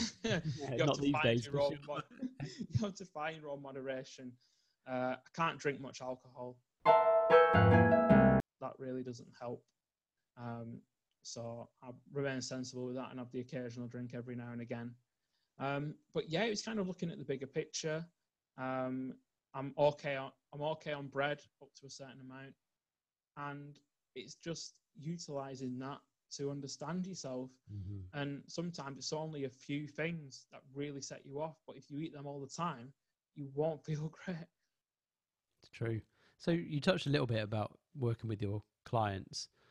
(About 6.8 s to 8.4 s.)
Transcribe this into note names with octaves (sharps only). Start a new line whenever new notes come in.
A#4 E5 F#5 A5 C6
A#4 B4 G#5 C#6 E6 G6
F2 G#2 F5 F#6
A#3 E4 G#5
E5
C2 G#3